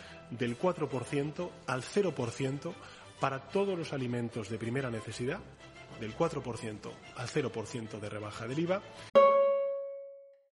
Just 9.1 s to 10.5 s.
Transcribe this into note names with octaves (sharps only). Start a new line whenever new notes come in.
C#5